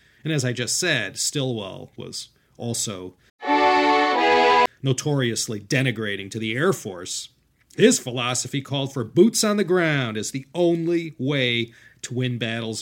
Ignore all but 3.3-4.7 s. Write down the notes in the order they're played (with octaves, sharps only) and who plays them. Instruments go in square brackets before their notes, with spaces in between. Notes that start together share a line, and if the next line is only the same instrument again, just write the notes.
[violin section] D4 F#4 A4
B3 E4 G#4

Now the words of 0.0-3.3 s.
And as I just said, Stilwell was also